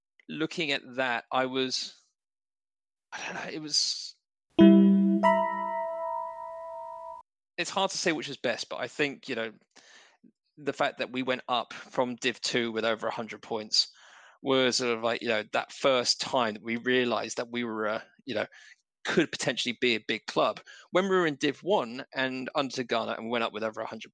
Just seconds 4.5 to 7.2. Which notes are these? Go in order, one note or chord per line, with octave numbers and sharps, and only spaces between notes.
G3 E4
E5 A#5 B5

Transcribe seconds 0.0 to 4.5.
looking at that, I was, I don't know, it was,